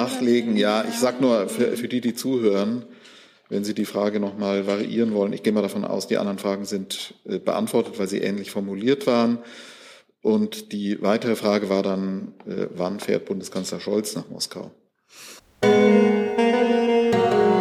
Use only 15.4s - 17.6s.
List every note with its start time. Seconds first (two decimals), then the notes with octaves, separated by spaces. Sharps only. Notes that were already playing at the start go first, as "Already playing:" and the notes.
15.63 G#3 B3
15.88 A#3
16.38 A#3
16.53 B3
16.62 A#3
16.88 A#3
17.12 F#3 A#3
17.31 G#3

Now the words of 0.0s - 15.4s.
Nachlegen, ja. Ich sag nur für, für die, die zuhören, wenn Sie die Frage nochmal variieren wollen. Ich gehe mal davon aus, die anderen Fragen sind äh, beantwortet, weil sie ähnlich formuliert waren. Und die weitere Frage war dann, äh, wann fährt Bundeskanzler Scholz nach Moskau?